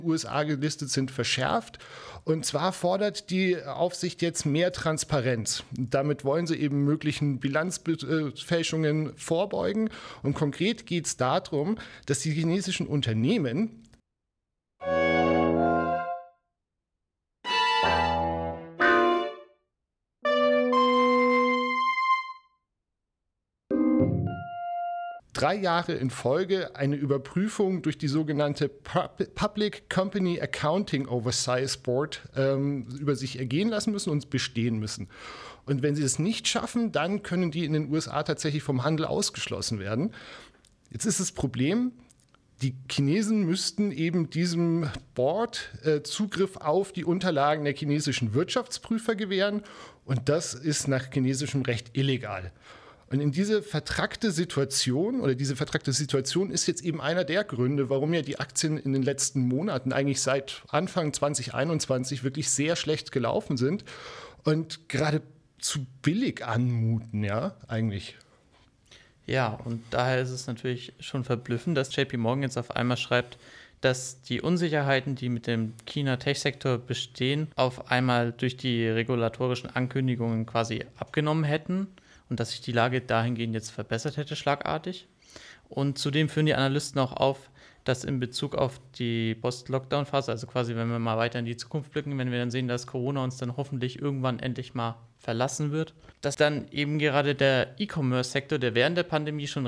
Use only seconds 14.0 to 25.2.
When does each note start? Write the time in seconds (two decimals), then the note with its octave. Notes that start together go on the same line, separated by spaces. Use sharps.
14.84 E2 C#5 F#5
15.56 C5 F5
17.46 A#4 A5 B5
17.83 E2 G4
18.15 E3
18.80 B3 D4 D#4 F4 F#4 A4 D5
20.25 B3 D5
20.72 C6
23.71 B3 C4 D4 D#4 G4 C5
24.00 F#2 A2 C#3 F3
24.27 F5